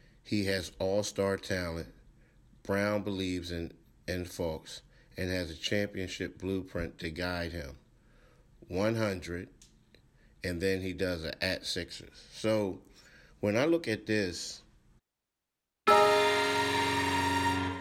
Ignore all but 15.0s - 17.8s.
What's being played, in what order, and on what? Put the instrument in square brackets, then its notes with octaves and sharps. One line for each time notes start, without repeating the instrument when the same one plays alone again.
[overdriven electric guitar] F#2 F4 [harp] G#4 D#5 [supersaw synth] A#5 [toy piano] E6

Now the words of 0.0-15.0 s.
He has all-star talent. Brown believes in, in Fultz and has a championship blueprint to guide him. 100, and then he does a at Sixers. So when I look at this,